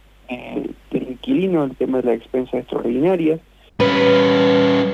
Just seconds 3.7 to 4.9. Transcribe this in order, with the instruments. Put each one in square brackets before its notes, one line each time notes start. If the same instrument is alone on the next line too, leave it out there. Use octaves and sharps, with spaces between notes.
[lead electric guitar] G3 C#4 [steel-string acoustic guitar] B4